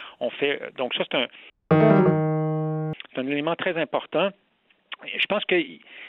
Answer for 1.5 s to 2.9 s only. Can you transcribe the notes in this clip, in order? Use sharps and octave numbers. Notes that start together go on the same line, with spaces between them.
D#3
A3
G3
F#3
D#3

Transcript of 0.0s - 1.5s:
ont fait. Donc ça, c'est un,